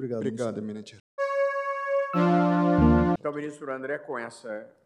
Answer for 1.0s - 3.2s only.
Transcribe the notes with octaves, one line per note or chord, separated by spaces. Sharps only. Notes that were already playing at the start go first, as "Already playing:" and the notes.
C#5
F3 D4 F4 E6
D#2 A#3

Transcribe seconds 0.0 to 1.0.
Obrigado, Obrigado, eminente.